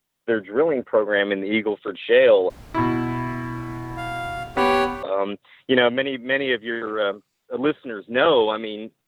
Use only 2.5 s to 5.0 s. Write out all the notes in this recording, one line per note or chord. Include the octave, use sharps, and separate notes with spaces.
B2 E4
F5
B3 G4 C#5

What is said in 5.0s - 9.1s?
Um, you know, many, many of your um, listeners know, I mean,